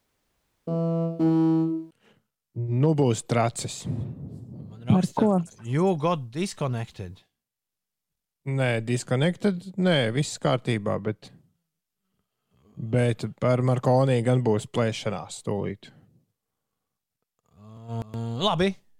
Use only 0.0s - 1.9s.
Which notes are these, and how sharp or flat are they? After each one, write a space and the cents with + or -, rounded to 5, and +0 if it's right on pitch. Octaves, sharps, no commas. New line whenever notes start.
E3 +10
E3 -35